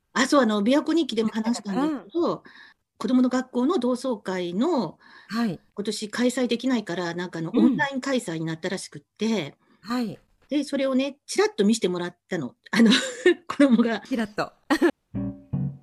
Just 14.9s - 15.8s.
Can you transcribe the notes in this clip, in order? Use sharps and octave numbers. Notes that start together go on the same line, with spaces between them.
A#1 A#2 G3 C#4
D2 C#3 F#3 B3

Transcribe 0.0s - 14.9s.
あ、そう、あの、琵琶湖日記でも話したんだけど、子供の学校の同窓会のはい。今年開催できないから、なんかあの、うん。オンライン開催になったらしくって、はいで、それをね、ちらっと見せてもらったの。あの、子供が。キラッと。